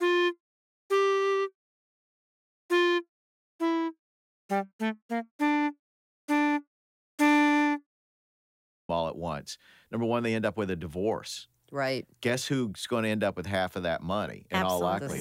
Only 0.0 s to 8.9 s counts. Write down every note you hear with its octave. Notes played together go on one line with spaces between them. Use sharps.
F4
G4
F4
E4
G3
A3
A#3
D4
D4
D4